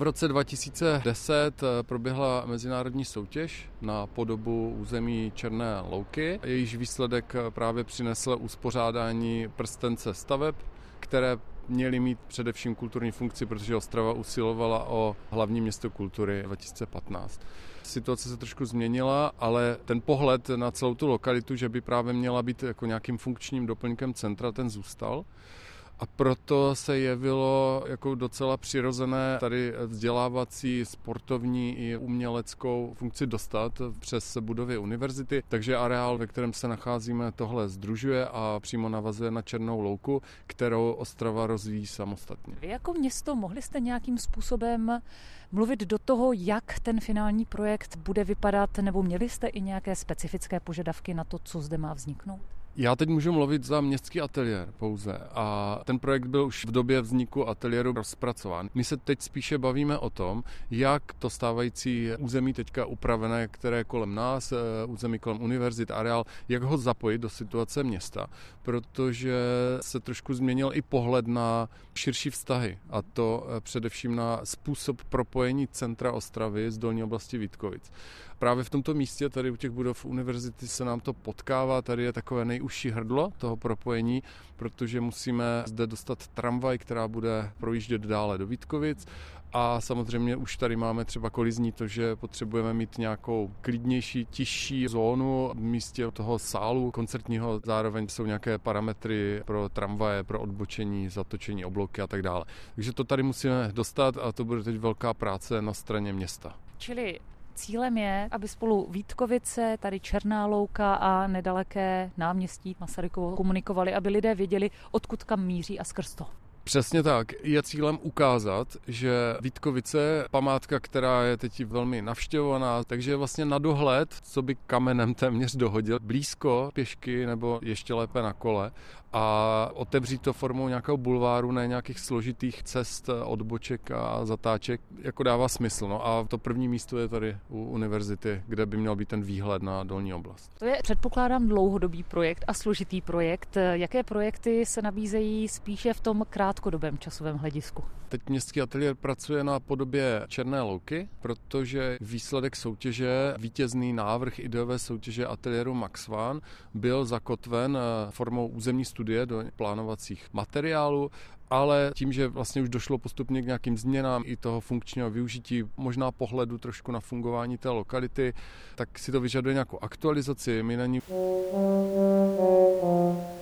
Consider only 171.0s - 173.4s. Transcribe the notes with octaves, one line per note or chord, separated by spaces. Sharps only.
F#3
G3
G3
F#3
F3